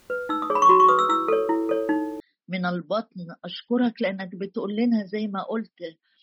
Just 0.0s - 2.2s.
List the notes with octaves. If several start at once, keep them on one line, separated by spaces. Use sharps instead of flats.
B4
D#4 E6
D#6
G#4 C#5
B5
C#6
F#4 B5
C#6
B4 D#6
E6
E4 E6
A4 C#5
E4
A4 C#5
D#4